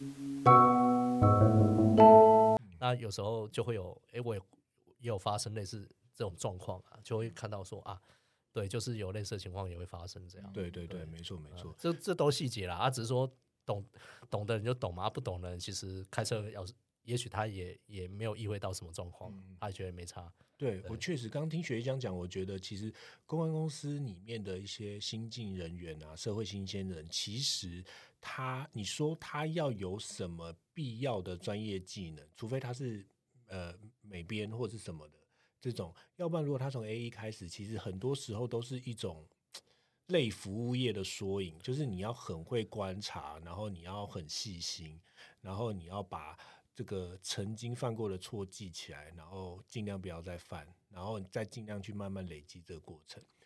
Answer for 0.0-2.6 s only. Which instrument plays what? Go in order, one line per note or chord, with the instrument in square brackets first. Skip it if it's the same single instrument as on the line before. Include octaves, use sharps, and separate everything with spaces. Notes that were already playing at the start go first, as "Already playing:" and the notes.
Already playing: [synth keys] C#3
[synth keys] B2 [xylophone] B4 F#5 C#6 E6
[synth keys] G#2 [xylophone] B4 F#5 C#6 E6
[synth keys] A2
G#2
A2
[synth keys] A2 [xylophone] A4 E5 A5